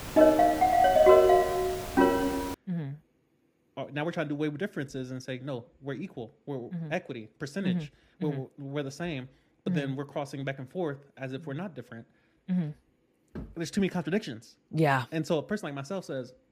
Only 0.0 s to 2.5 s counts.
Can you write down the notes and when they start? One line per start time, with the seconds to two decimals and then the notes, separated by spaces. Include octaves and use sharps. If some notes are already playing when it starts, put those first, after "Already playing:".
0.16 D#4 A#4 C#5 D#5
0.39 F5
0.61 F#5
0.73 F5
0.84 C#5
0.96 D#5
1.06 F#4 A#4 C#5 D#5
1.29 F5
1.97 C#4 F4 A#4 C#5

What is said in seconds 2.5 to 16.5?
Uh, now we're trying to do away with differences and say no we're equal we're mm-hmm. equity percentage mm-hmm. We're, mm-hmm. we're the same but then mm-hmm. we're crossing back and forth as if we're not different mm-hmm. there's too many contradictions yeah and so a person like myself says